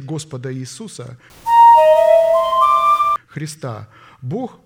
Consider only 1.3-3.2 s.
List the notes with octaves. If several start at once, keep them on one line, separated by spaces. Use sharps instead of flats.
A#5
D#5
E5
C6
D6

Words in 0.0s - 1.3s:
Господа Иисуса